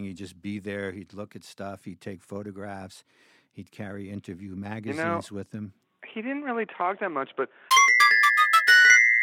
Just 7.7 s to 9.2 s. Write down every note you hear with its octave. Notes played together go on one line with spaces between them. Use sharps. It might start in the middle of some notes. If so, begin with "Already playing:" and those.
C6
C#6 C7
B6
D6 G#6
A6
D6
D#6
E6
F#6 A#6
B6
C7